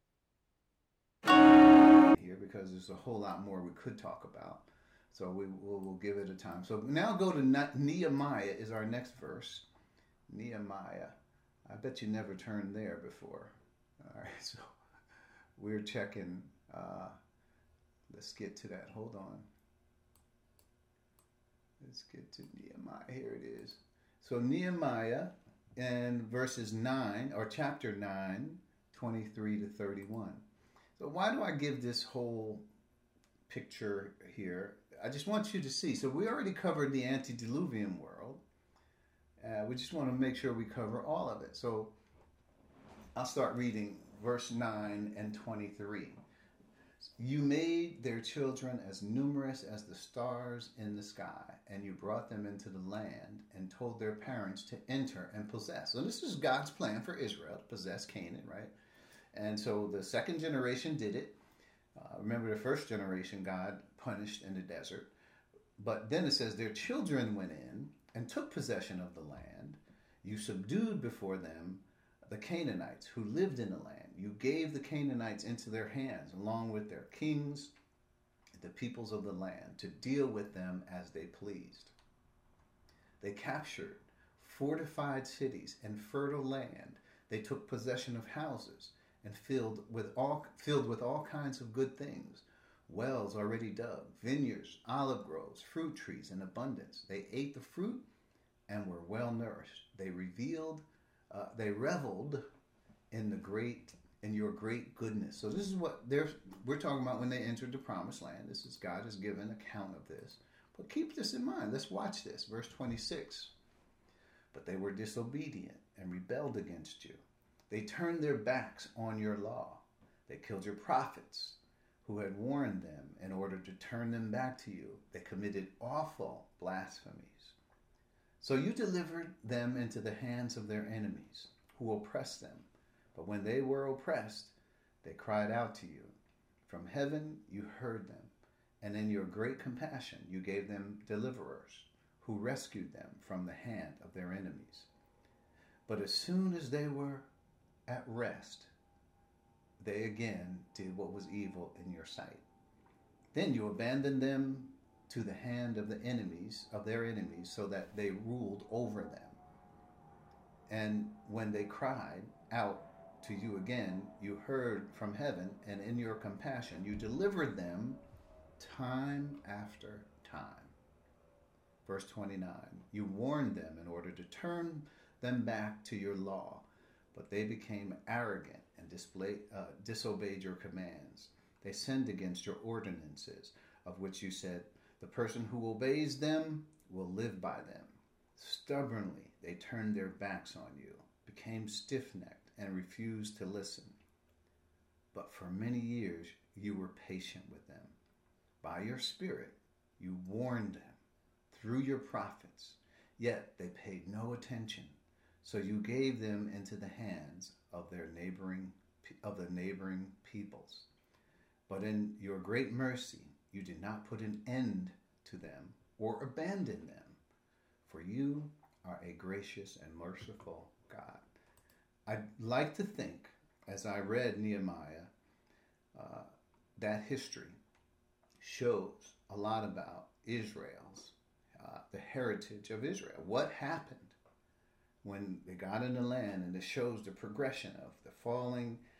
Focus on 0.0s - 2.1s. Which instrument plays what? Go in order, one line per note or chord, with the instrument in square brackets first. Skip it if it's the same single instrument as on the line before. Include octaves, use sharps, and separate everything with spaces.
[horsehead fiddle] C#4 D#4 [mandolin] F#4 C#5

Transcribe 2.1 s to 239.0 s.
here because there's a whole lot more we could talk about. So we will we'll give it a time. So now go to Nehemiah is our next verse. Nehemiah. I bet you never turned there before. All right, so we're checking. Uh, let's get to that. Hold on. Let's get to Nehemiah. Here it is. So Nehemiah and verses 9, or chapter 9, 23 to 31. So why do I give this whole picture here? I just want you to see. So we already covered the antediluvian world. Uh, we just want to make sure we cover all of it. So I'll start reading verse 9 and 23. You made their children as numerous as the stars in the sky, and you brought them into the land and told their parents to enter and possess. So, this is God's plan for Israel to possess Canaan, right? And so the second generation did it. Uh, remember, the first generation God punished in the desert. But then it says their children went in and took possession of the land. You subdued before them the Canaanites who lived in the land. You gave the Canaanites into their hands, along with their kings, the peoples of the land, to deal with them as they pleased. They captured fortified cities and fertile land. They took possession of houses and filled with all filled with all kinds of good things. Wells already dug, vineyards, olive groves, fruit trees in abundance. They ate the fruit and were well nourished. They revealed uh, they reveled in the great in your great goodness. So this is what they're we're talking about when they entered the promised land. This is God has given account of this. But keep this in mind. Let's watch this. Verse 26. But they were disobedient and rebelled against you. They turned their backs on your law. They killed your prophets who had warned them in order to turn them back to you. They committed awful blasphemies. So you delivered them into the hands of their enemies, who oppressed them. But when they were oppressed, they cried out to you. From heaven you heard them, and in your great compassion you gave them deliverers, who rescued them from the hand of their enemies. But as soon as they were at rest, they again did what was evil in your sight. Then you abandoned them to the hand of the enemies, of their enemies, so that they ruled over them. And when they cried out to you again, you heard from heaven, and in your compassion, you delivered them time after time. Verse 29 You warned them in order to turn them back to your law, but they became arrogant and uh, disobeyed your commands. They sinned against your ordinances, of which you said, the person who obeys them will live by them. Stubbornly, they turned their backs on you, became stiff necked, and refused to listen. But for many years, you were patient with them. By your Spirit, you warned them through your prophets, yet they paid no attention. So you gave them into the hands of their neighboring of the neighboring peoples. But in your great mercy, you did not put an end to them or abandon them, for you are a gracious and merciful God. I'd like to think, as I read Nehemiah, uh, that history shows a lot about Israel's, uh, the heritage of Israel. What happened when they got in the land, and it shows the progression of the falling